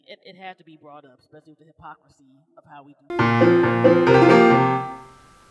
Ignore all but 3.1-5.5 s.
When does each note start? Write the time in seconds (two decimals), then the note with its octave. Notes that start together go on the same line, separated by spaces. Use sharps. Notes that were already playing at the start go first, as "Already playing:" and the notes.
Already playing: F4
3.19 A#2
3.41 F3 C4
3.63 A#2
3.84 F3 C4
4.07 C3 A#4
4.14 G4
4.22 F4
4.28 F3 A#3 G4
4.50 C3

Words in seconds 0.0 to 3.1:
It, it had to be brought up, especially with the hypocrisy of how we do